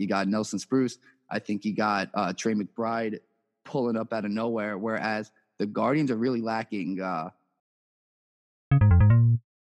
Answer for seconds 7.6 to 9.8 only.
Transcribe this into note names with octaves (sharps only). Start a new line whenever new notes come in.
C#3
G#2
F2
G#2
A#2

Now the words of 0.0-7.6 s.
You got Nelson Spruce. I think you got uh, Tre McBride pulling up out of nowhere. Whereas the Guardians are really lacking uh,